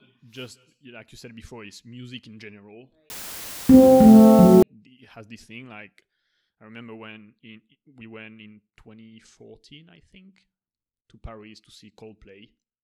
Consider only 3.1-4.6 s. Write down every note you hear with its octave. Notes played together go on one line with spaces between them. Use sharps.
C4
A3
F#3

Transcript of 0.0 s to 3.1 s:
the just like you said before. It's music in general.